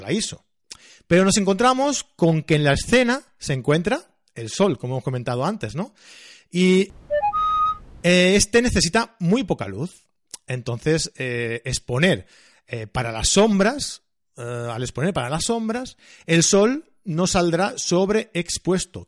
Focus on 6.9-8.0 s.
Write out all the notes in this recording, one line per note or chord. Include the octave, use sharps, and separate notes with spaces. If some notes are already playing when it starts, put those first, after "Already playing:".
D5
G#5
D#6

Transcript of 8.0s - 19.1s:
eh, este necesita muy poca luz. Entonces, exponer para las sombras, al exponer para las sombras, el sol no saldrá sobreexpuesto,